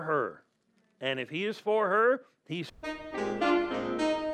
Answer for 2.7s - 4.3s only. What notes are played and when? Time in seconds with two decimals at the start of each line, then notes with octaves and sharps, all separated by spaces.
2.83 D#4
3.11 A#2 G#3 C4 D#4 G4
3.41 D4 F4
3.69 A#2 G#3 C4 D#4
3.98 D#4